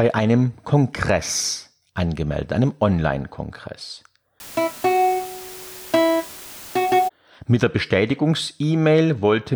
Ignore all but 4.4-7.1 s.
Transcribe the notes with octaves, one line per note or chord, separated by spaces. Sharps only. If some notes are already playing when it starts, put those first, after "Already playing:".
E4
F#4
E4
F#4
F#4